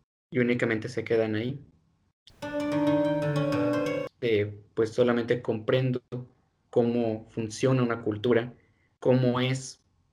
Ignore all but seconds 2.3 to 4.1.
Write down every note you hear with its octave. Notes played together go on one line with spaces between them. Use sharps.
D4
D5
D#3
D#3
G5
D3
C#4
B2
C5
C#5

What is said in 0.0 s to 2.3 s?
y únicamente se quedan ahí.